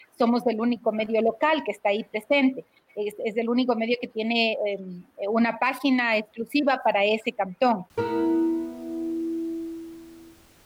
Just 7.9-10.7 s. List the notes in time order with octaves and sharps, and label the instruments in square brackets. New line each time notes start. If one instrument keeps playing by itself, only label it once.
[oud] B3 E4 A#4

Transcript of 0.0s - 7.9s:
somos el único medio local que está ahí presente. Es, el único medio que tiene em, una página exclusiva para ese cantón.